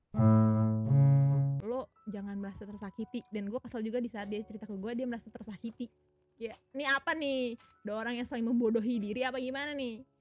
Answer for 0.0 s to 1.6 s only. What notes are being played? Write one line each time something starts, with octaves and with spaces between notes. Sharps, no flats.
A2
C#3